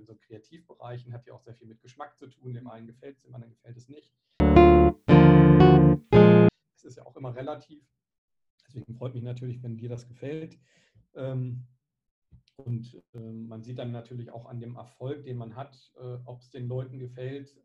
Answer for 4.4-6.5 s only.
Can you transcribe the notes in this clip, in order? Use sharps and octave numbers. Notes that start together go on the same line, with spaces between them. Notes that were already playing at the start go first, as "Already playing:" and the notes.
Already playing: D2 D3 F#3 A#3
F4
D#2 D3 F3 A#3
F#4
A#2 F3 G#3 G#4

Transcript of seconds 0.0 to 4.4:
so Kreativbereichen hat, ja auch sehr viel mit Geschmack zu tun, dem einen gefällt es, dem anderen gefällt es nicht.